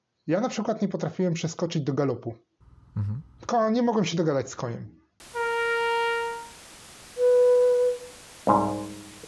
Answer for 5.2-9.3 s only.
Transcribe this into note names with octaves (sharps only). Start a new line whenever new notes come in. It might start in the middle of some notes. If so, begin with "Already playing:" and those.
A#4
B4
C2 G#2